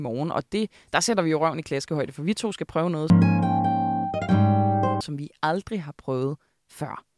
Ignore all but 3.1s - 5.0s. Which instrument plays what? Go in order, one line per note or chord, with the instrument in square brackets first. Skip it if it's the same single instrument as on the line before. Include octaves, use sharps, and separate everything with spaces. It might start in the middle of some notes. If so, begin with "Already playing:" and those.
Already playing: [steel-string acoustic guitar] G#2 F3 A#3 C#4
G#5
G5
G5
D#5
F5
G#2 D#3 G3 C#4 G5
C5